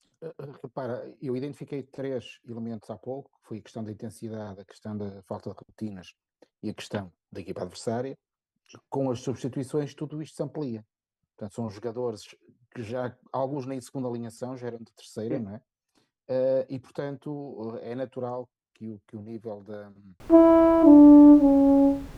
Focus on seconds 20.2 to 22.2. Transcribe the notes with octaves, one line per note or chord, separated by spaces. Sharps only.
E4
D4
C#4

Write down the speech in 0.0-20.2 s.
Eh, eh, repara, eu identifiquei três elementos há pouco, que foi a questão da intensidade, a questão da falta de rotinas e a questão da equipa adversária. Com as substituições tudo isto se amplia Portanto, são jogadores que já, alguns nem de segunda linha são, já eram de terceira, não é? Uh, e, portanto, é natural que o, que o nível da,